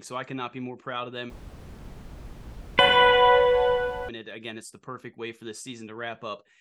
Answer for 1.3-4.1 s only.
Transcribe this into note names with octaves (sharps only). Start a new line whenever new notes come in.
B4 C#5 F#5 A5